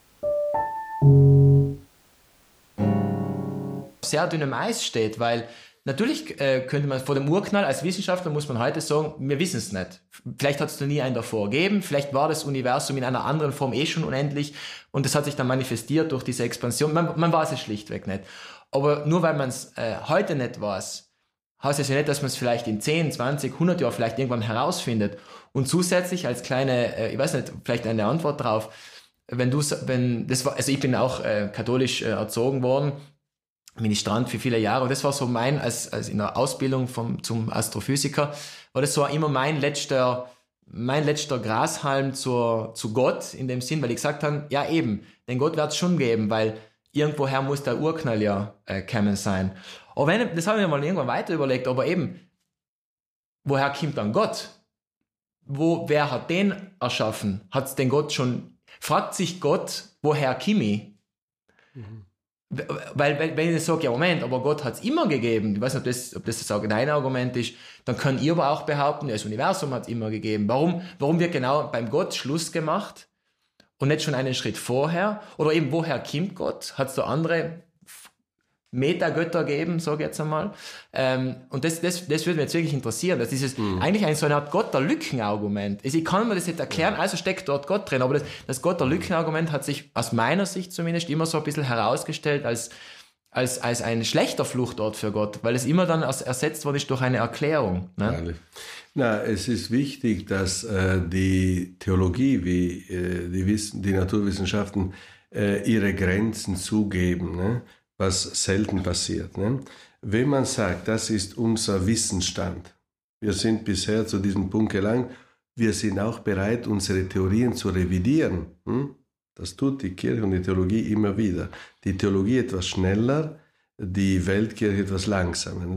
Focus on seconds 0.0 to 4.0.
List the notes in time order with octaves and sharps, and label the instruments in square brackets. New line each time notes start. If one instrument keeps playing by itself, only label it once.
[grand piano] D5
A5
F#1
[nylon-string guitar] G#2 C#3 E3 F#3 G3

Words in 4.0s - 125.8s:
sehr dünnem Eis steht, weil Natürlich äh, könnte man vor dem Urknall als Wissenschaftler muss man heute sagen, wir wissen es nicht. Vielleicht hat es nie einen davor gegeben, vielleicht war das Universum in einer anderen Form eh schon unendlich und das hat sich dann manifestiert durch diese Expansion. Man, man weiß es schlichtweg nicht. Aber nur weil man es äh, heute nicht weiß, heißt es ja nicht, dass man es vielleicht in 10, 20, 100 Jahren vielleicht irgendwann herausfindet. Und zusätzlich als kleine, äh, ich weiß nicht, vielleicht eine Antwort drauf, wenn du, wenn, das war, also ich bin auch äh, katholisch äh, erzogen worden, Ministrant für viele Jahre. Und das war so mein, als, als in der Ausbildung vom, zum Astrophysiker, war das so immer mein letzter, mein letzter Grashalm zur, zu Gott in dem Sinn, weil ich gesagt habe, ja eben, den Gott wird es schon geben, weil irgendwoher muss der Urknall ja äh, kommen sein. Aber wenn, das habe ich mir mal irgendwann weiter überlegt, aber eben, woher kommt dann Gott? Wo, wer hat den erschaffen? Hat es den Gott schon, fragt sich Gott, woher Kimi? Mhm. Weil, weil, wenn ich sage, ja Moment, aber Gott hat es immer gegeben, ich weiß nicht, ob das, ob das das dein Argument ist, dann kann ihr aber auch behaupten, das Universum hat es immer gegeben. Warum, warum wird genau beim Gott Schluss gemacht und nicht schon einen Schritt vorher? Oder eben, woher kommt Gott? Hat es da andere Metagötter geben, sage ich jetzt einmal. Ähm, und das, das, das würde mich jetzt wirklich interessieren. Das ist mhm. eigentlich ein so eine Art Gott der Lückenargument. Also ich kann mir das nicht erklären, also steckt dort Gott drin. Aber das, das Gott der Lückenargument hat sich aus meiner Sicht zumindest immer so ein bisschen herausgestellt als, als, als ein schlechter Fluchtort für Gott, weil es immer dann ersetzt worden ist durch eine Erklärung. Ne? Na, es ist wichtig, dass äh, die Theologie wie äh, die, Wissen, die Naturwissenschaften äh, ihre Grenzen zugeben. Ne? Was selten passiert. Ne? Wenn man sagt, das ist unser Wissensstand, wir sind bisher zu diesem Punkt gelangt, wir sind auch bereit, unsere Theorien zu revidieren. Hm? Das tut die Kirche und die Theologie immer wieder. Die Theologie etwas schneller, die Weltkirche etwas langsamer,